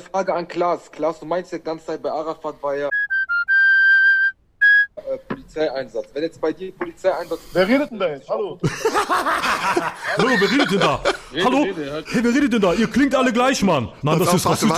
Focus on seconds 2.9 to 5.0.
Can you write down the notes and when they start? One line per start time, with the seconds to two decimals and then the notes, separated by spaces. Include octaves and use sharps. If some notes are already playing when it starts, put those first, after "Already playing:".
2.91 G#6
3.10 G6
3.29 F6
3.48 G6
4.61 G#6